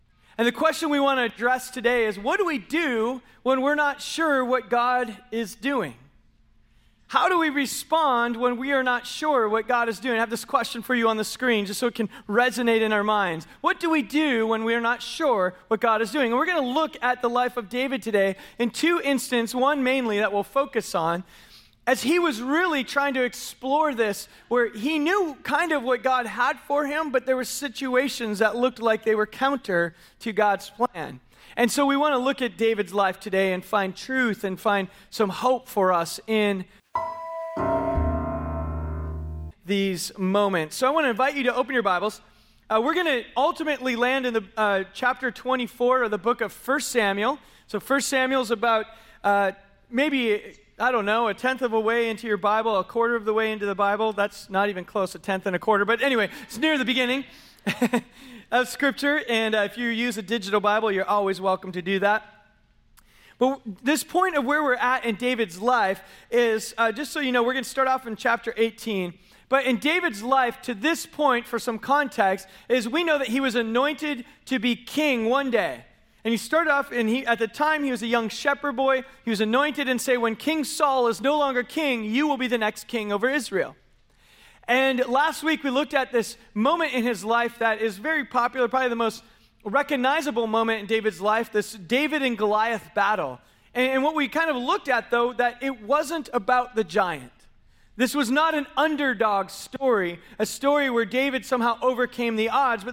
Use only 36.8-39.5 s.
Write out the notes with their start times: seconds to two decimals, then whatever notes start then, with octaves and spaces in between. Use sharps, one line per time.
36.95 E5 B5
37.57 C2 F#2 D#4 F4 A4
37.95 D#2 B3